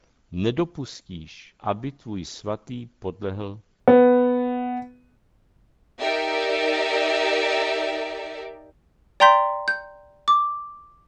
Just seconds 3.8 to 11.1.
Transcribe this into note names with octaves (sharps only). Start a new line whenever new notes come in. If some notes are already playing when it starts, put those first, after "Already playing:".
B3
D#4 G4 A#4 D5 E5
D5 G5 A#5 C6 G6 B6
G6
D6